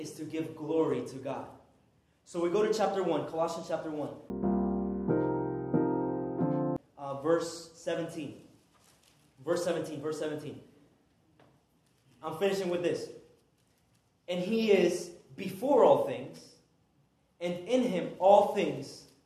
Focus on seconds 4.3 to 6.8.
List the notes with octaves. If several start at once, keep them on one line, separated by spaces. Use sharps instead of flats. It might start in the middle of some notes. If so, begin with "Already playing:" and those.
Already playing: C2 C3 G3 A#3 F4
C2 C3 G3 A#3 F4
C3 F3 C4 D#4 A#4
C3 F3 C4 D#4 A#4
D3 F3 C4 F4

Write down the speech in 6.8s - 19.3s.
uh, verse 17. Verse 17, verse 17. I'm finishing with this. And he is before all things, and in him all things